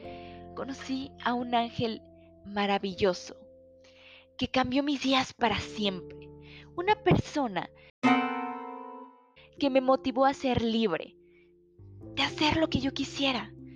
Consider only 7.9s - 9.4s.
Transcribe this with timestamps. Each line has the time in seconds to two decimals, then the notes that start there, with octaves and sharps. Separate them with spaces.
8.03 B3 C4 A4 A#4 F#5 G5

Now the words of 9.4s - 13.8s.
que me motivó a ser libre, de hacer lo que yo quisiera.